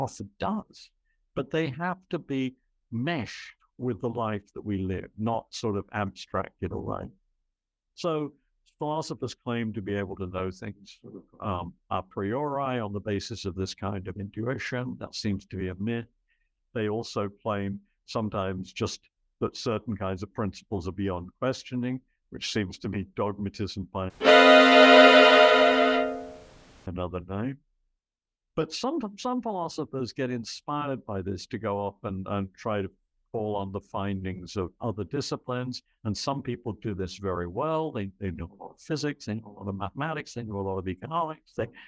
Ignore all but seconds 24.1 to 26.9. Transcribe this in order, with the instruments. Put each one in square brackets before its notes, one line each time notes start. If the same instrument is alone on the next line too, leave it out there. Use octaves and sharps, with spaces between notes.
[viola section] C4 A4 B4 D#5 F5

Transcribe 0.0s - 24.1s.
often does. But they have to be meshed with the life that we live, not sort of abstracted away. So philosophers claim to be able to know things um, a priori on the basis of this kind of intuition. That seems to be a myth. They also claim sometimes just that certain kinds of principles are beyond questioning, which seems to be dogmatism by